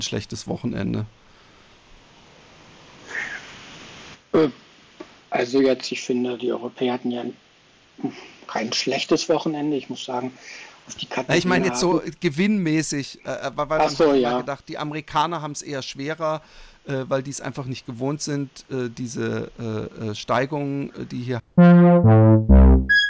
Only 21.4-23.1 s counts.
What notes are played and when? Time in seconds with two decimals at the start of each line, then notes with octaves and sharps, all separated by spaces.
21.57 F3
22.03 A2
22.49 C2
22.89 G#6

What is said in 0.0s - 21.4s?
schlechtes Wochenende? Also jetzt, ich finde, die Europäer hatten ja kein schlechtes Wochenende. Ich muss sagen, auf die Kategorie. Ich meine jetzt so gewinnmäßig, äh, äh weil man so, ja. gedacht, die Amerikaner haben es eher schwerer, äh, weil die es einfach nicht gewohnt sind, äh, diese äh, äh, Steigungen, die hier